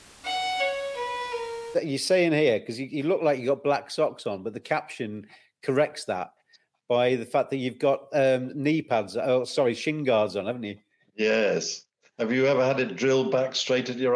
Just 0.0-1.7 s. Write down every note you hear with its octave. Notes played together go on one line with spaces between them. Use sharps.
F#5
C#5
B4
A#4